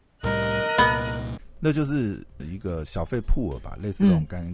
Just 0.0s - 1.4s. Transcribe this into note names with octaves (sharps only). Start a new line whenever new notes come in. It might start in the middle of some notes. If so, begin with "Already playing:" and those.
C2 A2 G3 A#4 D#5 F#6
C2 A#2 B3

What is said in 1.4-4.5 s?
那就是一个小费铺尔吧，类似这种概念。